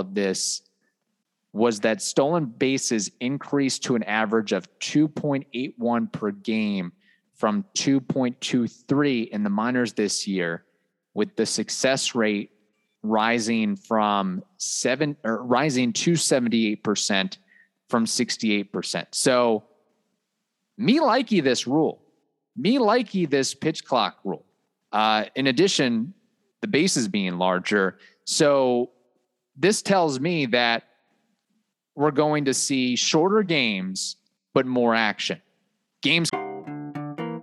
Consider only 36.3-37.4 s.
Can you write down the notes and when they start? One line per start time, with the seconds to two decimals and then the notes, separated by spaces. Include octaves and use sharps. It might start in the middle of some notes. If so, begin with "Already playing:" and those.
36.33 C#2 D#4 G4 F5 F#5 C6
36.64 D2 D3
36.95 D3
37.18 E3 A#3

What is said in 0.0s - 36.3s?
of this was that stolen bases increased to an average of 2.81 per game from 2.23 in the minors this year, with the success rate rising from seven or rising to 78% from 68%. So me likey this rule. Me likey this pitch clock rule. Uh, in addition, the bases being larger. So this tells me that we're going to see shorter games, but more action. Games